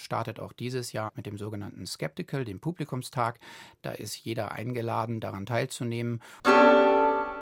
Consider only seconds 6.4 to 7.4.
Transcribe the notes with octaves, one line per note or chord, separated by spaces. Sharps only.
B3 C#4 D4 G4 A4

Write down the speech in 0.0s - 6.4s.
startet auch dieses Jahr mit dem sogenannten Skeptical, dem Publikumstag. Da ist jeder eingeladen, daran teilzunehmen